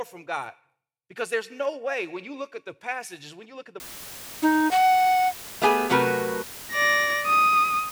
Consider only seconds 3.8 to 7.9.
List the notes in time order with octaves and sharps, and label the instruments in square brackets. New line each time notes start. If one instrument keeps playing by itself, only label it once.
[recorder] D#4
F#5
[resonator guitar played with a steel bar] A3 B3 G4 G#4 G#5
C3 F#3 A3 F#4 A#4 B4
[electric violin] D5 A#6
D#6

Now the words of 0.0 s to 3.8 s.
from God. Because there's no way, when you look at the passages, when you look at the